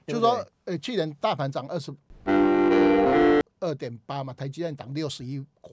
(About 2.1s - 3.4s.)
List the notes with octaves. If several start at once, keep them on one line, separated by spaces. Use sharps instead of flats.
G2 F4
F4
G2 A#4
F5
C3
D3 F4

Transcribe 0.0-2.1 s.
就是说，呃，去年大盘涨二十